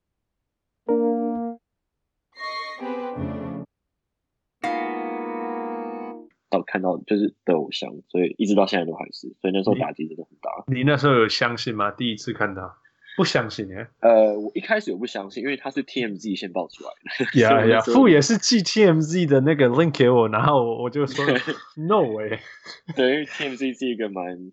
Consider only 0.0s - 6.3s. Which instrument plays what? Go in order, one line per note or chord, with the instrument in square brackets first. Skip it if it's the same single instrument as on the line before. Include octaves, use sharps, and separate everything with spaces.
[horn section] A#3 [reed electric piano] D4 A#4
[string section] D#5 C#6 A#6 C7
B3 C4 G4 G#4 B4
F2 C#3 A3 D4
[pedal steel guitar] G#3 B3 F#4 [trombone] A#3 [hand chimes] D#4 F4 [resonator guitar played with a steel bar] F5